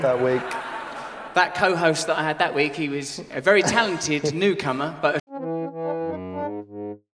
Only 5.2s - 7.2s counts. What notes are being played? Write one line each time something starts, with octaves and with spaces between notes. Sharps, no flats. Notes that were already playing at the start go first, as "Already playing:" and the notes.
C#4
E3 C4
C#4
E3
D4
F#2
D#4
G#2 D4
G#2